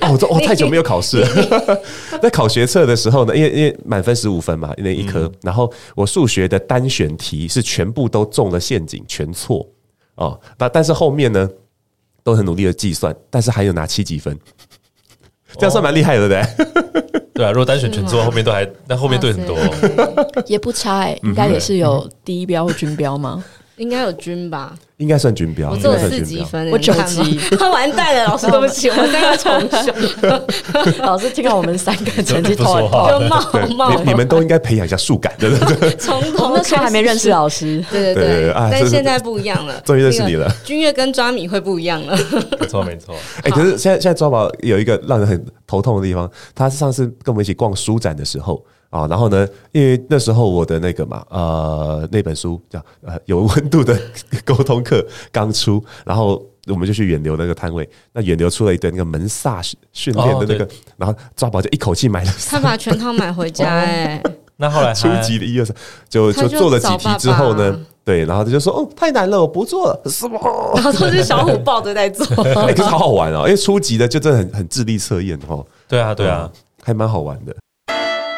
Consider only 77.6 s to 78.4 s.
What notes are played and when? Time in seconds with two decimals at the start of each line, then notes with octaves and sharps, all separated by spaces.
77.88 A#3 D4 F4 E5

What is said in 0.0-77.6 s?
哦，我哦太久没有考试了。在考学测的时候呢，因为因为满分十五分嘛，那一科，然后我数学的单选题是全部都中了陷阱，全错。哦。但但是后面呢都很努力的计算，但是还有拿七几分，这样算蛮厉害的，对不对？对啊，如果单选全错，后面都还那后面对很多，也不差哎，应该也是有第一标或均标吗？应该有均吧，应该算均标。我只有四级分，我九级，他 完蛋了。老师，对不起，我们三个重修。老师听到我们三个成绩头就冒冒。你们都应该培养一下数感，对不对？从头那时候还没认识老师，对 对对。但现在不一样了，终于认识你了。君越跟抓米会不一样了，没错没错。哎，可是现在现在抓宝有一个让人很头痛的地方，他上次跟我们一起逛书展的时候。啊，然后呢，因为那时候我的那个嘛，呃，那本书叫呃有温度的沟通课刚出，然后我们就去远流那个摊位，那远流出了一堆那个门萨训练的那个，哦、然后抓宝就一口气买了，他把全套买回家哎、欸，那后来初级的一二三，就就做了几题之后呢，对，然后他就说哦太难了，我不做了，什么？然后都是小虎抱着在做，哎，可是好好玩哦，因为初级的就真的很很智力测验哦，对啊对啊。嗯还蛮好玩的。